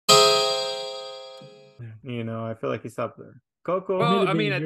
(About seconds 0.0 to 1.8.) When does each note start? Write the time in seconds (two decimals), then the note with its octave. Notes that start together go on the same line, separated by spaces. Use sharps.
0.09 G#4 C5 E5 G5 A#5 C6